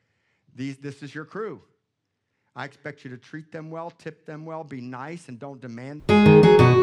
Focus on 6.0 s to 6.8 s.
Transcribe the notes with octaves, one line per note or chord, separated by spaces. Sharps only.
G#3 G#4
D#3
F#3 G#4
B2 F#4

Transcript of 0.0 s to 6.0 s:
These, this is your crew. I expect you to treat them well, tip them well, be nice, and don't demand